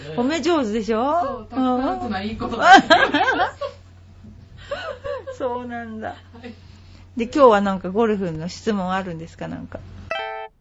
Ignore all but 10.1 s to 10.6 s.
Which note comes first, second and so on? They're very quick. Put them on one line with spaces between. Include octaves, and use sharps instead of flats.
E5 G5 A4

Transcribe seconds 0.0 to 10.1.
褒め上手でしそうょたくさんつないいことが。そうなんだ。はいで、今日はなんかゴルフの質問あるんですかなんか？